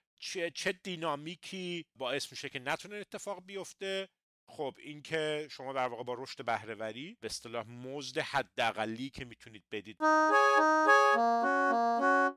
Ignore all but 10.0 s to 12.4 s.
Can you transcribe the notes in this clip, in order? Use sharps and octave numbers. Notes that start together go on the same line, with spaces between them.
D#4
G#4 C#5 G#5
D#4
G#4 C#5 G#5
A#3
C#4 F#4
A#3
C#4 F#4